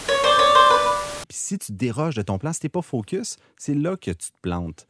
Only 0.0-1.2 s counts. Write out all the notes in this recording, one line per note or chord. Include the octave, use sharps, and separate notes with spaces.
C#5
C5 D5
C#5
C5
B4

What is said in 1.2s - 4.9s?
Puis si tu déroges de ton plan, si tu pas focus, c'est là que tu te plantes.